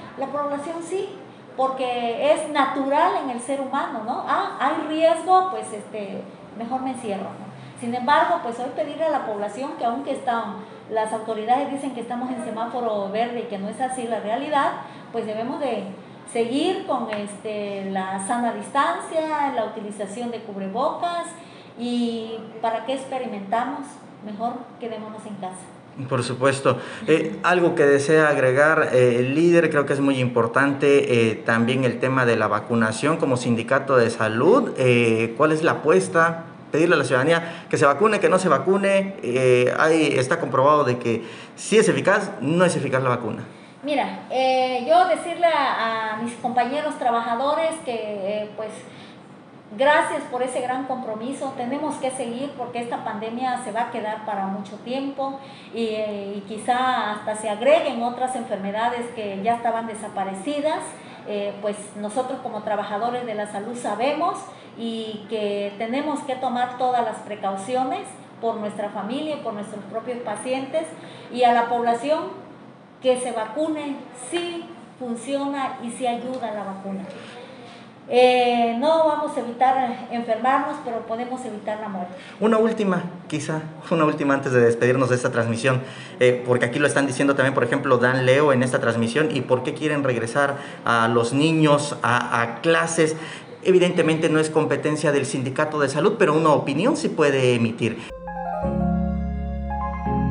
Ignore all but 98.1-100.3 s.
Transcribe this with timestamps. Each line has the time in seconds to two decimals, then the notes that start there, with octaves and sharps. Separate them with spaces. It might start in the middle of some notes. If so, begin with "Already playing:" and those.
Already playing: G1 F3 C5
98.27 G#5
98.36 G5
98.45 F5
98.53 D#5
98.62 C#2 C#3 F3 G#3 C#5
98.80 F5
99.70 G#5
99.81 C6
99.93 C6
100.05 C#2 C3 F3 G#3 G#5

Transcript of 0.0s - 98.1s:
la población sí porque es natural en el ser humano, ¿no? Ah, hay riesgo, pues este, mejor me encierro. Sin embargo, pues hoy pedirle a la población que aunque están, las autoridades dicen que estamos en semáforo verde y que no es así la realidad, pues debemos de seguir con este, la sana distancia, la utilización de cubrebocas y para qué experimentamos, mejor quedémonos en casa. Por supuesto. Eh, algo que desea agregar eh, el líder, creo que es muy importante, eh, también el tema de la vacunación como sindicato de salud. ¿Cuál es la apuesta? Pedirle a la ciudadanía que se vacune, que no se vacune. ahí está comprobado de que si es eficaz, no es eficaz la vacuna. Mira, yo decirle a, a, mis compañeros trabajadores que pues Gracias por ese gran compromiso. Tenemos que seguir porque esta pandemia se va a quedar para mucho tiempo y, eh, quizá hasta se agreguen otras enfermedades que ya estaban desaparecidas. Eh, pues nosotros como trabajadores de la salud sabemos y que tenemos que tomar todas las precauciones por nuestra familia y por nuestros propios pacientes y a la población que se vacune, sí funciona y sí ayuda la vacuna. Eh, no vamos a evitar enfermarnos, pero podemos evitar la muerte. Una última, quizá, una última antes de despedirnos de esta transmisión, eh, porque aquí lo están diciendo también, por ejemplo, Dan Leo en esta transmisión, y por qué quieren regresar a los niños a, clases. Evidentemente no es competencia del sindicato de salud, pero una opinión se puede emitir.